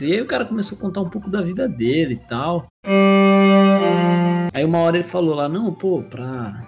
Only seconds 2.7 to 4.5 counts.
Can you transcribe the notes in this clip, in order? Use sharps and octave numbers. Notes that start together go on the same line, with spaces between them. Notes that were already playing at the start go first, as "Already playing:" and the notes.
G3
F3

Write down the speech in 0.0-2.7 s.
E aí o cara começou a contar um pouco da vida dele e tal.